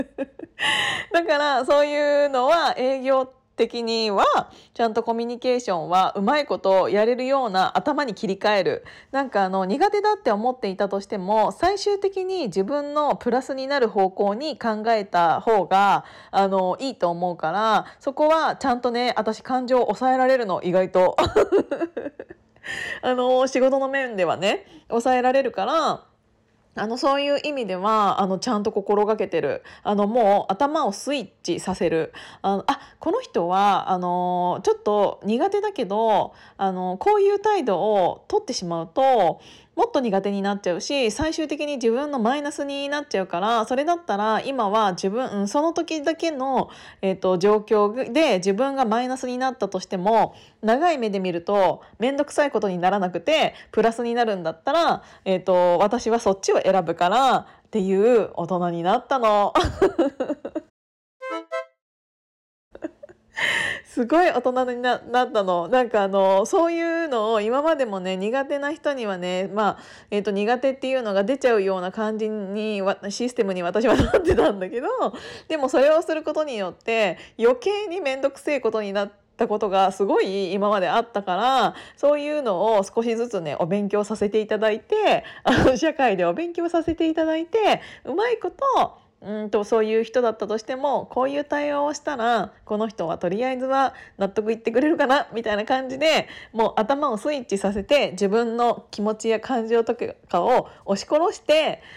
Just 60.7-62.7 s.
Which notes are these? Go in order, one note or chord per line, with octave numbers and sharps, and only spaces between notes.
C5
E4 A4
C5 E5